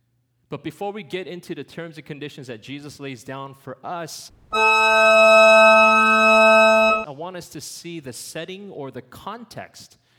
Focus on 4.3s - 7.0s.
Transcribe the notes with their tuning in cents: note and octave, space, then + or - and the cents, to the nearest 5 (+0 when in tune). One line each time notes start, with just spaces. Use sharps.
A3 +0 E6 -40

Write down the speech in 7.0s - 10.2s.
I want us to see the setting or the context